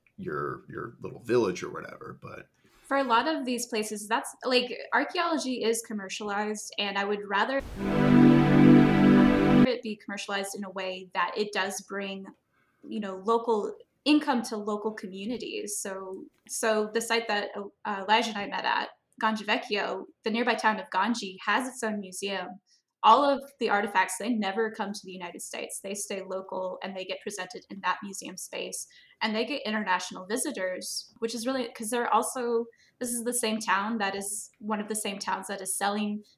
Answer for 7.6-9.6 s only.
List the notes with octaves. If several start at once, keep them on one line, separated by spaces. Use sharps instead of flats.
D3 G3 B3 E4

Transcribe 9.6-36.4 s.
it be commercialized in a way that it does bring you know local income to local communities. So so the site that uh, elijah and i met at gangi vecchio the nearby town of gangi has its own museum all of the artifacts they never come to the united states. They stay local and they get presented in that museum space. And they get international visitors which is really because they're also this is the same town that is one of the same towns that is selling